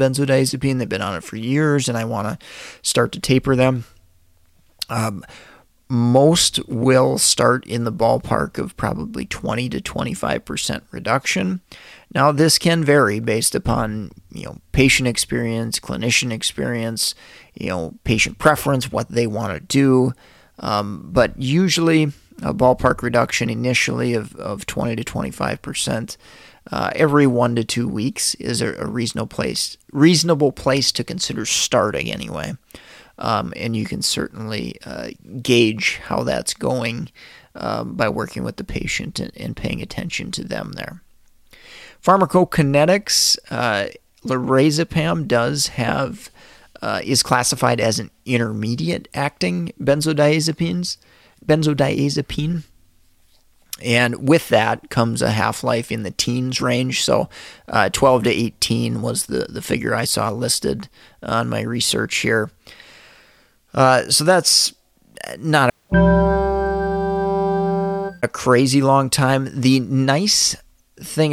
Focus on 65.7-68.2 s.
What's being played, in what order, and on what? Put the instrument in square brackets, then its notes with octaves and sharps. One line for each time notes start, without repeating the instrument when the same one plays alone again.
[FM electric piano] C2 F3 G6 [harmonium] G3